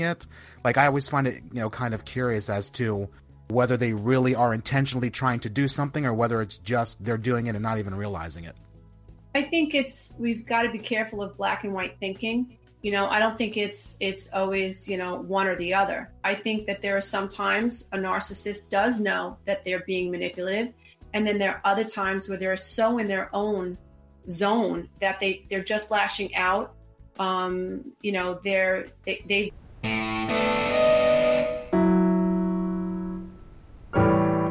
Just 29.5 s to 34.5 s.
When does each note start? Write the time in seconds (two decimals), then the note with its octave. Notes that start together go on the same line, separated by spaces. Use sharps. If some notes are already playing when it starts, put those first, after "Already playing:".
29.84 A2
30.29 A3 B3 D4
30.72 D#5
31.72 F#3 E4 F#4
33.93 A2 E3 G3 C#5 F6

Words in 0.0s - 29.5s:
it? Like I always find it, you know, kind of curious as to whether they really are intentionally trying to do something or whether it's just they're doing it and not even realizing it. I think it's we've got to be careful of black and white thinking. You know, I don't think it's it's always, you know, one or the other. I think that there are sometimes a narcissist does know that they're being manipulative and then there are other times where they're so in their own zone that they they're just lashing out um, you know, they're they, they've